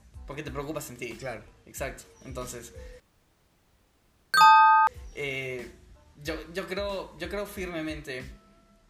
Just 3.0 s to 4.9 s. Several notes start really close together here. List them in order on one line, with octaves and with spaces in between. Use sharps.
G6 D#6 A5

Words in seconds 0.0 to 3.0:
Porque te preocupas en ti. Claro. Exacto. Entonces,